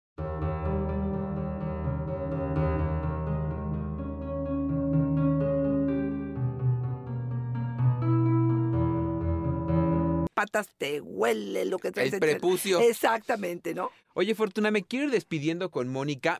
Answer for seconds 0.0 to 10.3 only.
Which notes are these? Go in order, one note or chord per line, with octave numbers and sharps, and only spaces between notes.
D#2
D#2
G3
G3
D#2
D#2
D#2
C#3
D#2
D#2
D#2
D#2
D#3
G#3
D#3
D#3
C#4
C#4
C#4
D#3
D#3
C#4
G#3
G#3
G4
G4
B2
B2
B2
A#3
A#3
A#3
B2
E4
E4
A#3
E2
G#3
E2
C#3
E2
G#3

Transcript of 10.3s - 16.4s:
patas, te huele lo que traes. El prepucio. Exactamente, ¿no? Oye, Fortuna, me quiero ir despidiendo con Mónica.